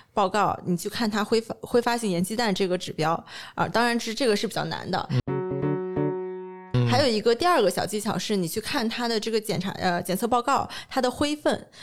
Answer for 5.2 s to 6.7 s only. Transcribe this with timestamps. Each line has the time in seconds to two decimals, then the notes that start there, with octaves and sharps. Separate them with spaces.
5.28 C#3 F#3
5.51 C#3
5.62 D3 F#3
5.96 D3 F#3